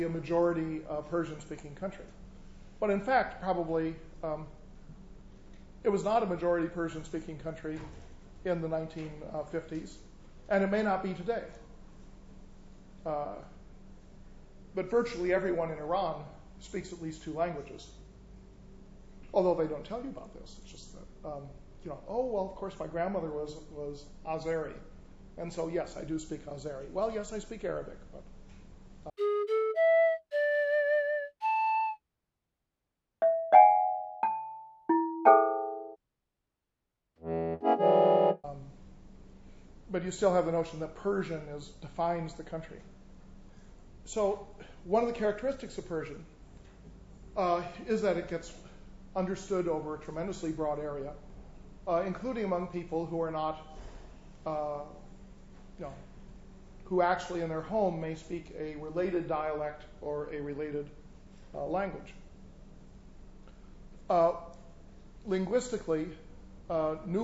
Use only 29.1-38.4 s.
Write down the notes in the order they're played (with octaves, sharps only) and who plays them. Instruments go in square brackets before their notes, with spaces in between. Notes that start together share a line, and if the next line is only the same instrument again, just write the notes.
[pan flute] G#4
A4
E5
D5
A5
[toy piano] E5
D#5 F#5 G#5
A5
E4
G#4 A4 C5 E5 G5 A5
[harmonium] E2
A#3 B3 C#4 E4 G#4
E3 F#3 G3 G#4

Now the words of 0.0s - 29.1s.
a majority uh, Persian speaking country. But in fact, probably um, it was not a majority Persian speaking country in the 1950s, and it may not be today. Uh, but virtually everyone in Iran speaks at least two languages. Although they don't tell you about this. It's just that, um, you know, oh, well, of course, my grandmother was, was Azeri. And so, yes, I do speak Azeri. Well, yes, I speak Arabic. But,